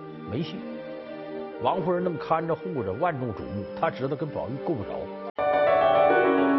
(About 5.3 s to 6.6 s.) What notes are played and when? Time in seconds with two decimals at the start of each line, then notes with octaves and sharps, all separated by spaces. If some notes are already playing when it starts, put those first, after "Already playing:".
5.38 D5 F#5
5.53 D5 F#5
5.67 C#5 E5
5.81 E5 G5
5.95 D5 F#5
6.09 F#4 A#4
6.24 C#4 E4
6.38 C#4